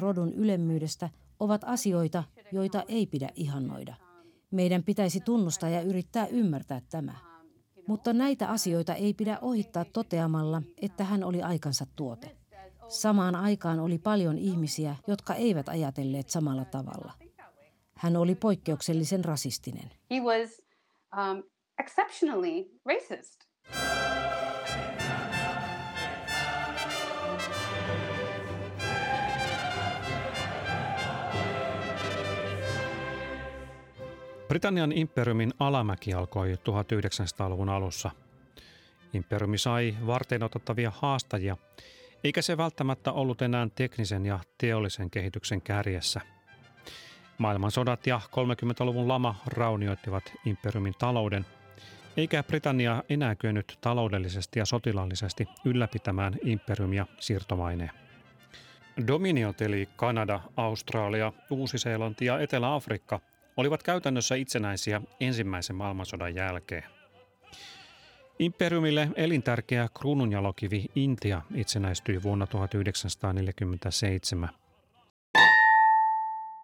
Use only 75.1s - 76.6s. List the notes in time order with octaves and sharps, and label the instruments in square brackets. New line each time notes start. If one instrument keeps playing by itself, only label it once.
[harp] A5 A#5